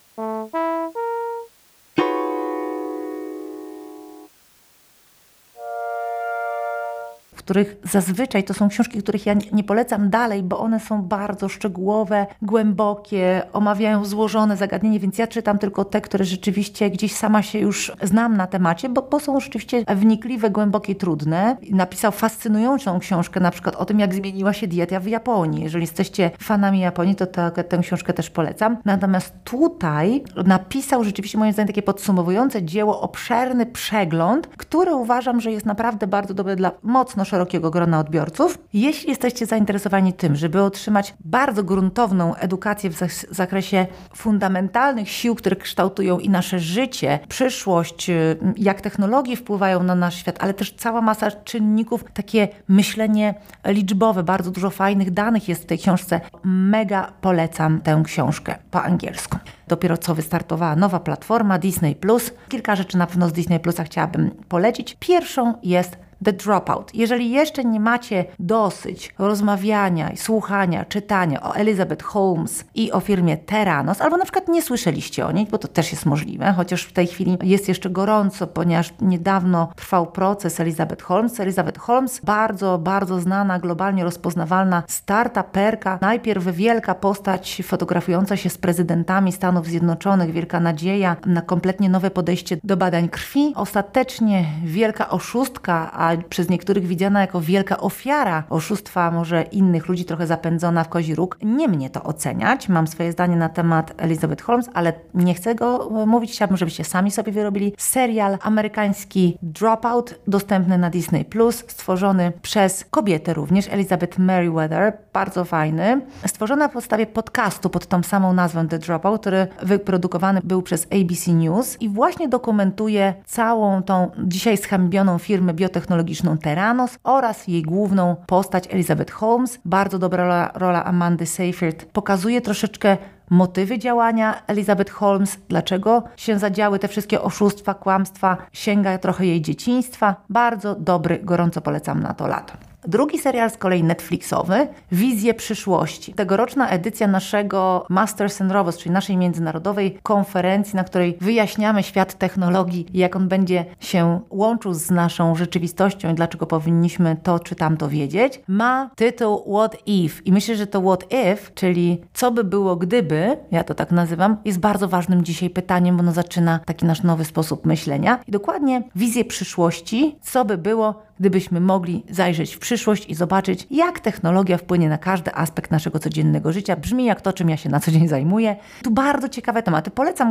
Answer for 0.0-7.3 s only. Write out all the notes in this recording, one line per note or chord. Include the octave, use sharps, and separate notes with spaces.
A3
E4
A#4
D#4 F4 F#4 G#4 B4 C#5
A#4 D5 F5